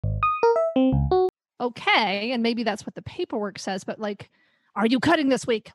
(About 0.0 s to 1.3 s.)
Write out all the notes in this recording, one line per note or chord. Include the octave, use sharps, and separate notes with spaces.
G#1
D#6
A#4
E5
C4
C#2
F#4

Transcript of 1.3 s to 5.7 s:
okay, and maybe that's what the paperwork says, but like, are you cutting this week?